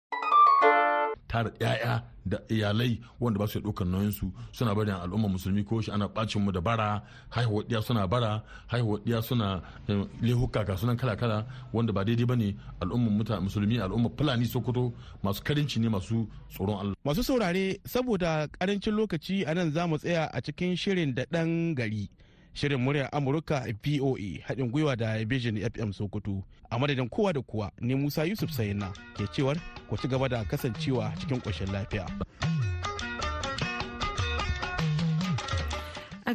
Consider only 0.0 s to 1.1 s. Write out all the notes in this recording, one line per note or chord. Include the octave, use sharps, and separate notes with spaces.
B5
D#6
D6
C#6
D4 F4 A4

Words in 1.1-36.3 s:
tara yaya da iyalai wanda ba su ɗaukar nauyin su suna barin al'ummar musulmi ko shi ana bacin mu da bara haihuwar diya suna bara haihuwar diya suna lehuka ka sunan kala kala wanda ba daidai ba ne al'ummar mutane musulmi al'ummar fulani sokoto masu karinci ne masu tsoron Allah. Masu saurare saboda ƙarancin lokaci a nan za mu tsaya a cikin shirin da ɗan gari. Shirin muryar amurka voa haɗin gwiwa da vision fm sokoto. A madadin kowa da kowa ne musa yusuf sayina ke cewar ku ci gaba da kasancewa cikin ƙoshin lafiya. A